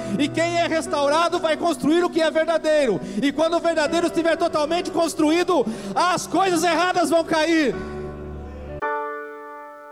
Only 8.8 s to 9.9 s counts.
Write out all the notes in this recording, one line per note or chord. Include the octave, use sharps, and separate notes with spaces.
D4 A4 D6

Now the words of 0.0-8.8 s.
E quem é restaurado vai construir o que é verdadeiro. E quando o verdadeiro estiver totalmente construído, as coisas erradas vão cair.